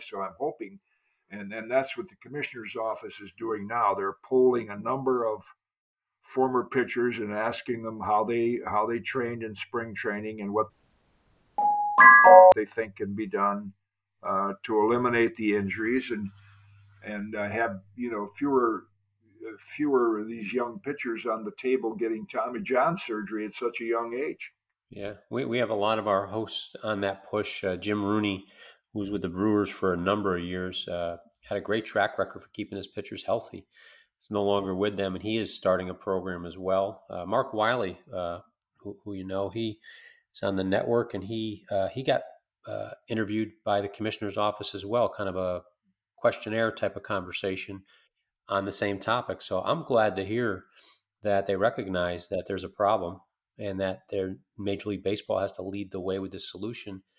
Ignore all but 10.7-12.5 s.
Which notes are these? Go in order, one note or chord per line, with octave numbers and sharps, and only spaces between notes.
G#5
C6 D6 G#6 B6
C#5 F#5 A#5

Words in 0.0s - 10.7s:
So I'm hoping, and and that's what the commissioner's office is doing now. They're polling a number of former pitchers and asking them how they how they trained in spring training and what